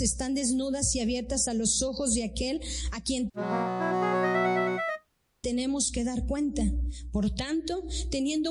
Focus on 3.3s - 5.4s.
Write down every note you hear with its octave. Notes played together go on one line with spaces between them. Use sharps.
B2 F#3 G#3
A#3
B3
E4
F#4
G#4
C#5
D#5
E5
F#5
E5
F#5
E5
D#5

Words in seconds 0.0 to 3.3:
están desnudas y abiertas a los ojos de aquel a quien